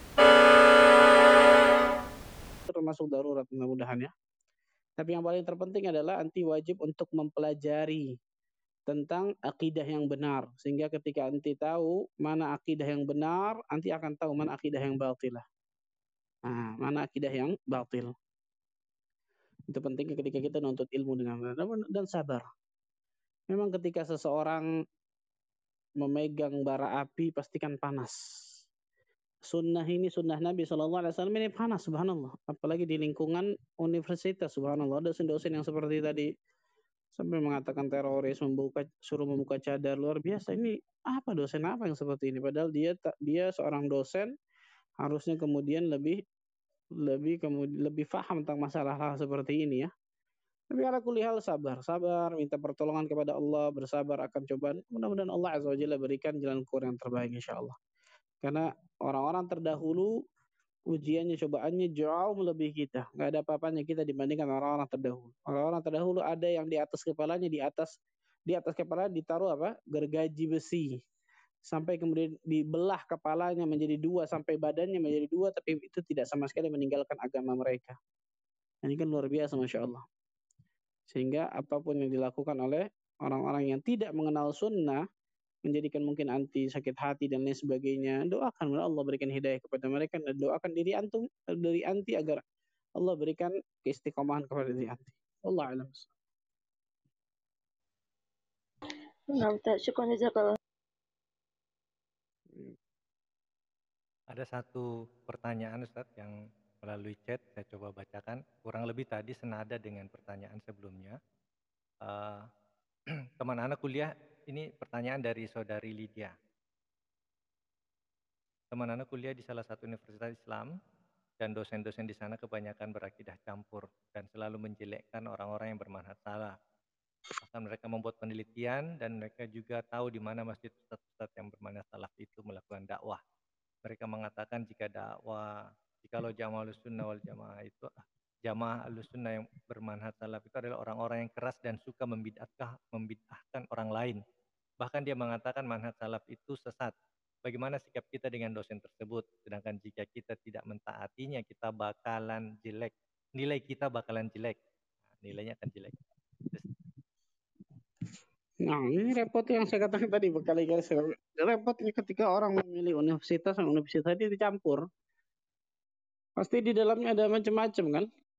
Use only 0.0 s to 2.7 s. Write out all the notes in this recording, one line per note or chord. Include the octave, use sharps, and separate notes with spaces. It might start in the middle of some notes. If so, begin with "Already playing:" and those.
B3 C#4 G#4 A4 D5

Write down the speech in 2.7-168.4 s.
termasuk darurat mudah-mudahan ya. Tapi yang paling terpenting adalah anti wajib untuk mempelajari tentang akidah yang benar. Sehingga ketika anti tahu mana akidah yang benar anti akan tahu mana akidah yang batilah nah, mana akidah yang batil. Itu penting ketika kita nuntut ilmu dengan benar dan sabar. Memang ketika seseorang memegang bara api pastikan panas. Sunnah ini sunnah Nabi Shallallahu Alaihi Wasallam ini panas subhanallah. Apalagi di lingkungan universitas subhanallah. Ada dosen-dosen yang seperti tadi sampai mengatakan teroris membuka suruh membuka cadar luar biasa. Ini apa dosen? Apa yang seperti ini? Padahal dia dia seorang dosen harusnya kemudian lebih lebih kemudian lebih paham tentang masalah hal seperti ini ya. Tapi kalau kuliah sabar. Sabar minta pertolongan kepada Allah bersabar akan cobaan. Mudah-mudahan Allah azza wajalla berikan jalan keluar yang terbaik insya Allah. Karena orang-orang terdahulu ujiannya, cobaannya jauh melebihi kita. Nggak ada apa-apanya kita dibandingkan orang-orang terdahulu. Orang-orang terdahulu ada yang di atas kepalanya, di atas di atas kepala ditaruh apa? Gergaji besi. Sampai kemudian dibelah kepalanya menjadi dua, sampai badannya menjadi dua, tapi itu tidak sama sekali meninggalkan agama mereka. Ini kan luar biasa, Masya Allah. Sehingga apa pun yang dilakukan oleh orang-orang yang tidak mengenal sunnah, menjadikan mungkin anti sakit hati dan lain sebagainya. Doakan Allah berikan hidayah kepada mereka dan doakan diri antum dari anti agar Allah berikan keistiqomahan kepada diri anti. Allah alam. Ada satu pertanyaan Ustaz yang melalui chat saya coba bacakan kurang lebih tadi senada dengan pertanyaan sebelumnya. Uh, teman anak kuliah ini pertanyaan dari saudari Lydia. Teman anak kuliah di salah satu universitas Islam dan dosen-dosen di sana kebanyakan berakidah campur dan selalu menjelekkan orang-orang yang bermanhaj salah. Bahkan mereka membuat penelitian dan mereka juga tahu di mana masjid ustaz-ustaz yang bermanhaj salaf itu melakukan dakwah. Mereka mengatakan jika dakwah, jika lo jamaah sunnah wal jamaah itu jamaah sunnah yang bermanhaj salaf itu adalah orang-orang yang keras dan suka membid'ahkan membid'ahkan orang lain. Bahkan dia mengatakan manhaj salaf itu sesat. Bagaimana sikap kita dengan dosen tersebut? Sedangkan jika kita tidak mentaatinya, kita bakalan jelek. Nilai kita bakalan jelek. Nah, nilainya akan jelek. Nah, ini repot yang saya katakan tadi berkali-kali. Repotnya ketika orang memilih universitas universitas ini dicampur. Pasti di dalamnya ada macam-macam kan.